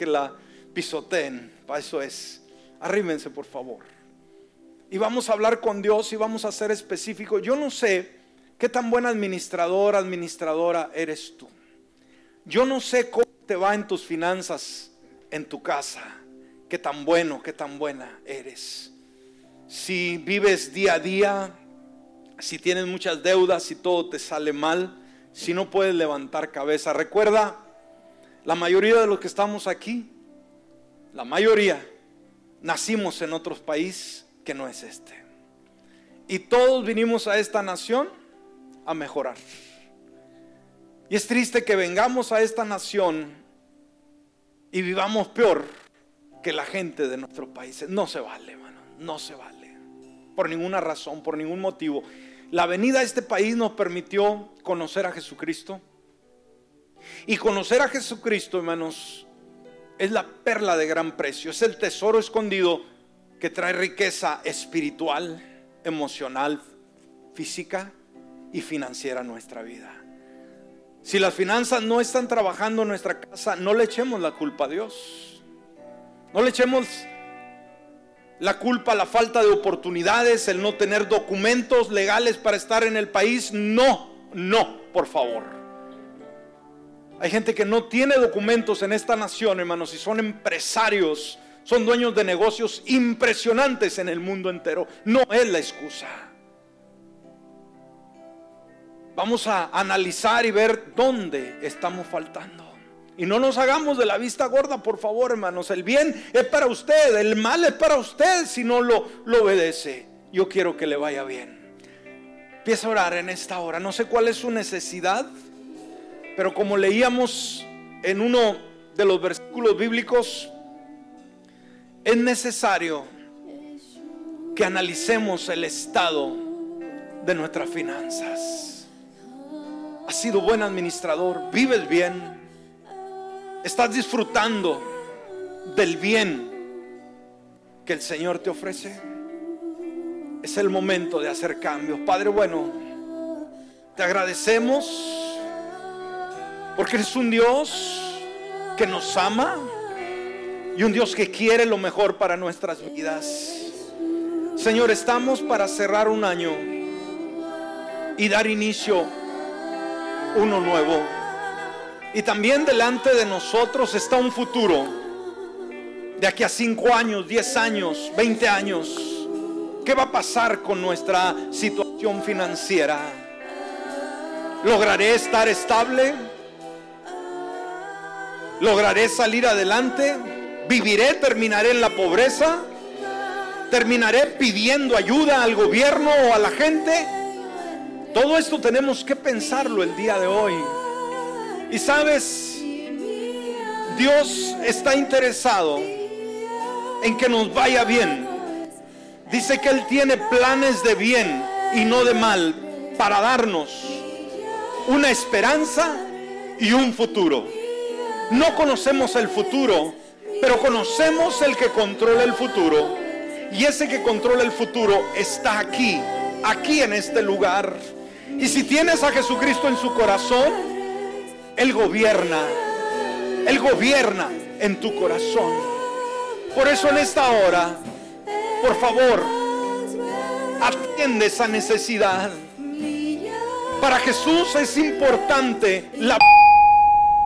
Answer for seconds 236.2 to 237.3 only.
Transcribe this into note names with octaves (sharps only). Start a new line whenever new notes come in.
G#5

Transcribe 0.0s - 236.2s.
que la pisoteen. Para eso es. Arrímense, por favor. Y vamos a hablar con Dios y vamos a ser específicos. Yo no sé qué tan buen administrador, administradora eres tú. Yo no sé cómo te va en tus finanzas, en tu casa. Qué tan bueno, qué tan buena eres si vives día a día, si tienes muchas deudas, si todo te sale mal, si no puedes levantar cabeza. Recuerda, la mayoría de los que estamos aquí, la mayoría, nacimos en otro país que no es este. Y todos vinimos a esta nación a mejorar. Y es triste que vengamos a esta nación y vivamos peor que la gente de nuestro país. No se vale, hermano, no se vale por ninguna razón, por ningún motivo. La venida a este país nos permitió conocer a Jesucristo. Y conocer a Jesucristo, hermanos, es la perla de gran precio, es el tesoro escondido que trae riqueza espiritual, emocional, física y financiera a nuestra vida. Si las finanzas no están trabajando en nuestra casa, no le echemos la culpa a Dios. No le echemos la culpa, la falta de oportunidades, el no tener documentos legales para estar en el país. No, no, por favor. Hay gente que no tiene documentos en esta nación, hermanos, y son empresarios, son dueños de negocios impresionantes en el mundo entero. No es la excusa. Vamos a analizar y ver dónde estamos faltando. Y no nos hagamos de la vista gorda, por favor, hermanos. El bien es para usted, el mal es para usted si no lo, lo obedece. Yo quiero que le vaya bien. Empieza a orar en esta hora. No sé cuál es su necesidad, pero como leíamos en uno de los versículos bíblicos, es necesario que analicemos el estado de nuestras finanzas. Has sido buen administrador, vives bien, estás disfrutando del bien que el Señor te ofrece. Es el momento de hacer cambios. Padre bueno, te agradecemos porque eres un Dios que nos ama y un Dios que quiere lo mejor para nuestras vidas. Señor, estamos para cerrar un año y dar inicio uno nuevo. Y también delante de nosotros está un futuro de aquí a 5 años, 10 años, 20 años. ¿Qué va a pasar con nuestra situación financiera? ¿Lograré estar estable? ¿Lograré salir adelante? ¿Viviré, terminaré en la pobreza? ¿Terminaré pidiendo ayuda al gobierno o a la gente? Todo esto tenemos que pensarlo el día de hoy. Y sabes, Dios está interesado en que nos vaya bien. Dice que Él tiene planes de bien y no de mal para darnos una esperanza y un futuro. No conocemos el futuro, pero conocemos el que controla el futuro. Y ese que controla el futuro está aquí, aquí en este lugar. Y si tienes a Jesucristo en su corazón, Él gobierna. Él gobierna en tu corazón. Por eso en esta hora, por favor, atiende esa necesidad. Para Jesús es importante la